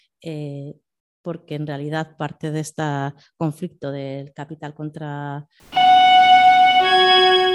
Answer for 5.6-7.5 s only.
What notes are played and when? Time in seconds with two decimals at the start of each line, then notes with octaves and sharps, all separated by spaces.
5.74 F#5
6.82 F#4 G#6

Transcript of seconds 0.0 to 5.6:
eh, porque en realidad parte de este conflicto del capital contra,